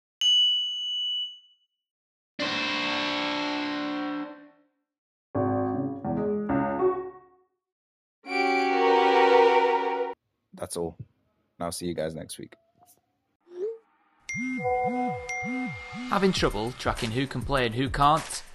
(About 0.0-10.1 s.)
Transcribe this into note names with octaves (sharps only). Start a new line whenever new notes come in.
F#7
D4 C5
G#1
C#3
E2
G#3
C#2
F#4
C#4 F#4 G4 D7
A#4 B4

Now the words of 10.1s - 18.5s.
that's all. And I'll see you guys next week. Having trouble tracking who can play and who can't?